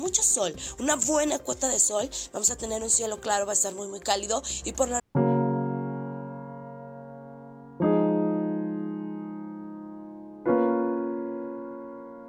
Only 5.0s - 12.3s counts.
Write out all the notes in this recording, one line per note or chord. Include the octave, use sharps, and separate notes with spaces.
C#3 F#3 A#3
F3 G#3 D#4 G#4
A#3 C#4 F4 B4